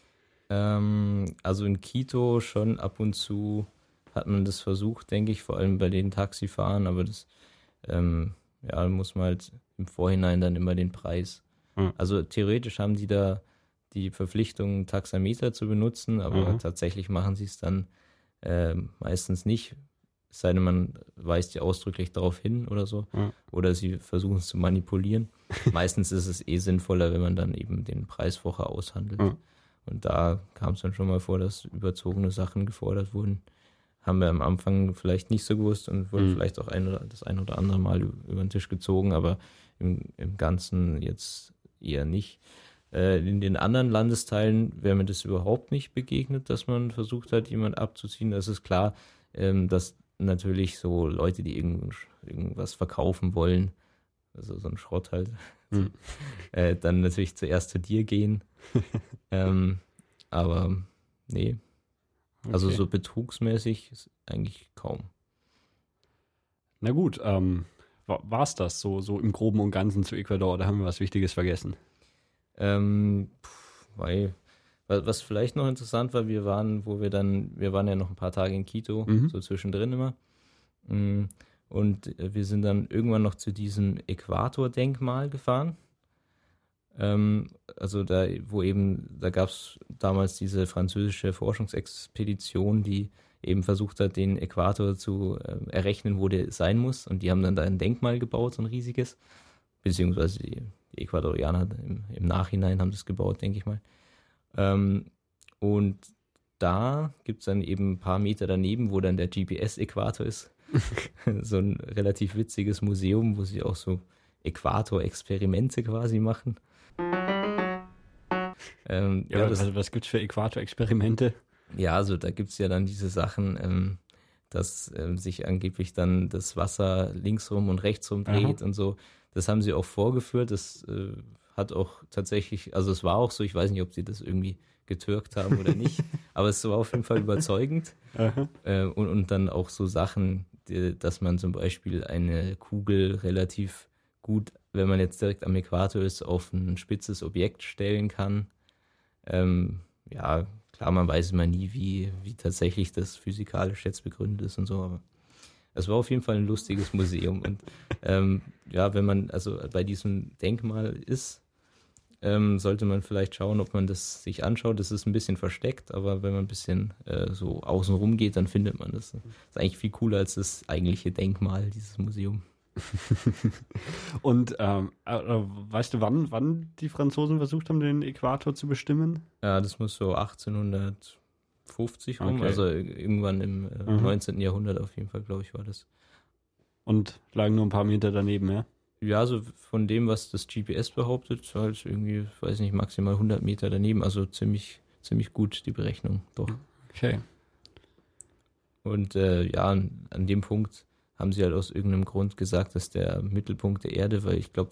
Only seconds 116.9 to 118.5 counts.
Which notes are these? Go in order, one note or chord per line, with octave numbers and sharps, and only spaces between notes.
F3
F#3
G3
G#3
F#3
F#3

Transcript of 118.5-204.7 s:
Ähm, Ja, ja, das, was, was gibt's für Äquator-Experimente? ja, also da gibt's ja dann diese Sachen, ähm, dass ähm, sich angeblich dann das Wasser linksrum und rechtsrum dreht und so. Das haben sie auch vorgeführt. Das äh, hat auch tatsächlich, also es war auch so, ich weiß nicht, ob sie das irgendwie getürkt haben oder nicht, aber es war auf jeden Fall überzeugend. Äh, und, und dann auch so Sachen, die, dass man zum Beispiel eine Kugel relativ gut, wenn man jetzt direkt am Äquator ist, auf ein spitzes Objekt stellen kann. Ähm, ja, klar, man weiß immer nie, wie, wie tatsächlich das physikalisch jetzt begründet ist und so, aber es war auf jeden Fall ein lustiges Museum. Und ähm, ja, wenn man also bei diesem Denkmal ist, ähm, sollte man vielleicht schauen, ob man das sich anschaut. Das ist ein bisschen versteckt, aber wenn man ein bisschen äh, so außen rum geht, dann findet man das. Das ist eigentlich viel cooler als das eigentliche Denkmal, dieses Museum. Und ähm, äh, weißt du, wann, wann die Franzosen versucht haben, den Äquator zu bestimmen? Ja, das muss so 1850 rum, Okay. also irgendwann im äh, Mhm. 19. Jahrhundert auf jeden Fall, glaube ich, war das. Und lagen nur ein paar Meter daneben, ja? Ja, so von dem, was das GPS behauptet, halt irgendwie, weiß nicht, maximal 100 Meter daneben. Also ziemlich, ziemlich gut die Berechnung, doch. Okay. Und äh, ja, an, an dem Punkt haben sie halt aus irgendeinem Grund gesagt, dass der Mittelpunkt der Erde, weil ich glaube,